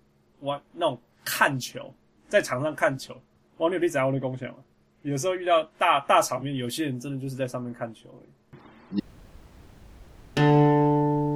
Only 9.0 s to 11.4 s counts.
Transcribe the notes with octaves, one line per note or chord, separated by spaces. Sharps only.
D3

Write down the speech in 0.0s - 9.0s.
玩那种看球。在场上看球，王六你怎样的贡献嘛？有时候遇到大大场面，有些人真的就是在上面看球而已。